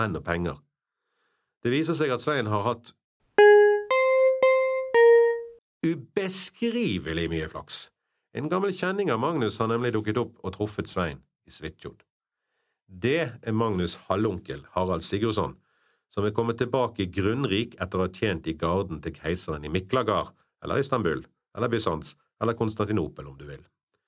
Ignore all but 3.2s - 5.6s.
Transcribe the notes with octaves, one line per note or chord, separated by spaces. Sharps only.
G#4
C5
C5
A#4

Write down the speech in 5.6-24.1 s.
ubeskrivelig mye flaks. En gammel kjenning av Magnus har nemlig dukket opp og truffet Svein i Svitjod. Det er Magnus' halvonkel Harald Sigurdsson, som er kommet tilbake grunnrik etter å ha tjent i garden til keiseren i Miklagard, eller Istanbul, eller Bysants, eller Konstantinopel om du vil.